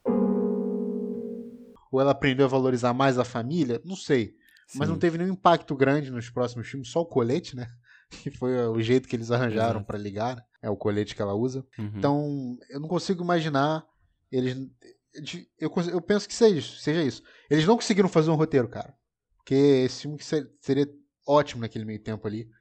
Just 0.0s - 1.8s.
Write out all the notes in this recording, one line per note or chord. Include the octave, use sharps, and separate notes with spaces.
G3 A#3 B3 G#4 A#4 C5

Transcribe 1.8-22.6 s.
Ou ela aprendeu a valorizar mais a família? Não sei. Sim. Mas não teve nenhum impacto grande nos próximos filmes, só o colete, né? Que foi o jeito que eles arranjaram para ligar. Né? É o colete que ela usa. Uhum. Então, eu não consigo imaginar eles. Eu, eu penso que seja isso, seja isso. Eles não conseguiram fazer um roteiro, cara. Porque esse filme seria ótimo naquele meio tempo ali.